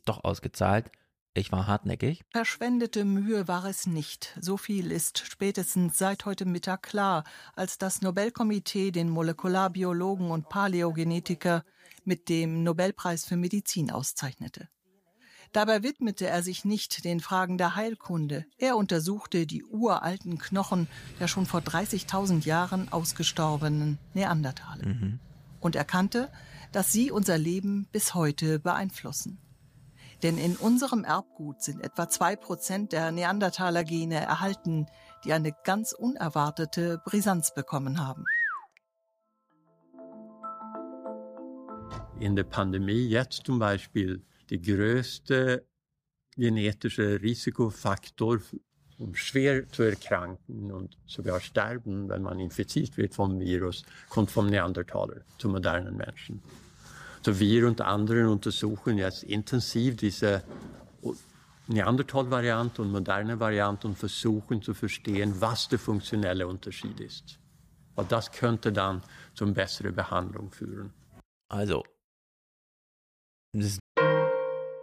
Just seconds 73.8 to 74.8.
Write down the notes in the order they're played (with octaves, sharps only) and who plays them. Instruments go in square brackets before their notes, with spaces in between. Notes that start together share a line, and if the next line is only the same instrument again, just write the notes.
[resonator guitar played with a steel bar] G2 D#3 A#4 C5